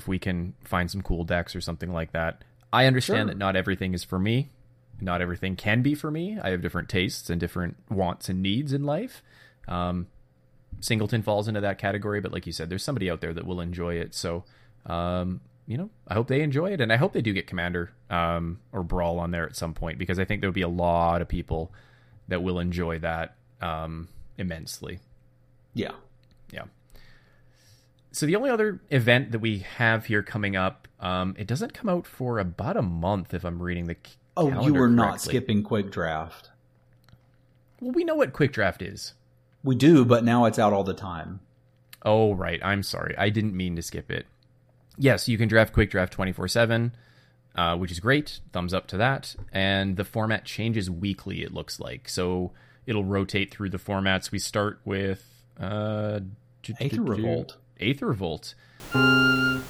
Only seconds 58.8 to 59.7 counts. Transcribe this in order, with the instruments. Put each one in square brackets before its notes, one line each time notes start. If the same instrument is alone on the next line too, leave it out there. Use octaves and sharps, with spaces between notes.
[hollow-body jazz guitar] C3 G#4 [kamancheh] F6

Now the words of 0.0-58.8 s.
if we can find some cool decks or something like that. I understand sure. that not everything is for me. Not everything can be for me. I have different tastes and different wants and needs in life. Um, Singleton falls into that category, but like you said, there's somebody out there that will enjoy it. So, um, you know, I hope they enjoy it, and I hope they do get Commander um, or Brawl on there at some point because I think there'll be a lot of people that will enjoy that um, immensely. Yeah, yeah. So the only other event that we have here coming up, um, it doesn't come out for about a month if I'm reading the. Oh, you were correctly. not skipping Quick Draft. Well, we know what Quick Draft is. We do, but now it's out all the time. Oh, right. I'm sorry. I didn't mean to skip it. Yes, you can draft Quick Draft 24 uh, 7, which is great. Thumbs up to that. And the format changes weekly, it looks like. So it'll rotate through the formats. We start with. Uh, Aether Revolt. Aether Revolt,